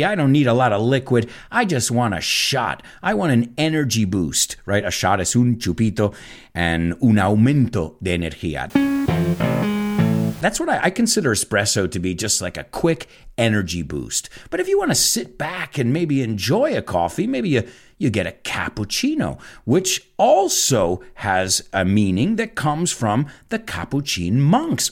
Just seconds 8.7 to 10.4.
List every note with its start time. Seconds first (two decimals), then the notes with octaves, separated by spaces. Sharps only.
8.75 C#4
9.08 F2 E3 F3
9.40 A1 C3
9.62 G#3
9.98 A2 E3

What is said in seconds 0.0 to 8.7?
I don't need a lot of liquid. I just want a shot. I want an energy boost, right? A shot is un chupito and un aumento de energía.